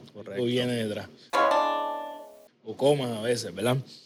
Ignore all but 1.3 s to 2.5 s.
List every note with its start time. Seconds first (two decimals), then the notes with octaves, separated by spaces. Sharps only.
1.33 C#3 E3 G#3 B3 C#4
1.51 D4